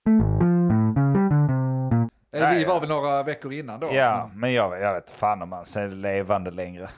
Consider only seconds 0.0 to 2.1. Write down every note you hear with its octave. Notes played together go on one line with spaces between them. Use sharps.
A3
G#1
F3
A2
C#3
G3
D3
C3
A#2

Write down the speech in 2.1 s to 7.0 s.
Eller vi Ja, var ja. väl några veckor innan då. Ja, men jag, jag vet fan om han är levande längre.